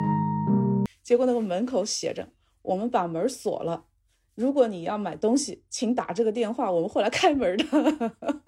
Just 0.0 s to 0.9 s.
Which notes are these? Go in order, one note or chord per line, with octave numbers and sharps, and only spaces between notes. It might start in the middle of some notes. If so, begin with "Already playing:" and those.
Already playing: G#2 D#3 G#3 A#5
C3 G3 A#3